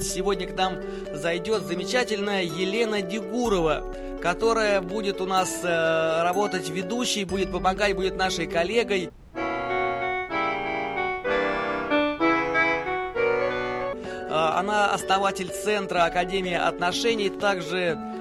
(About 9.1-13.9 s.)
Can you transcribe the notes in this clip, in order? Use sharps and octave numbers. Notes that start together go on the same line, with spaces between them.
B2 A#3 C#4 E4
F#4
F#4
C#3 G3 A#3 E4
E4
F#4
G2 E3 G3 A#3 D4 B4
D4
C#3 E3 B3 E4
E4
F#4
B2 F#3 B3 D4 A#4
C#5
B4
C#5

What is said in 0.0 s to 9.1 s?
Сегодня к нам зайдет замечательная Елена Дегурова которая будет у нас э, работать ведущей, будет помогать, будет нашей коллегой.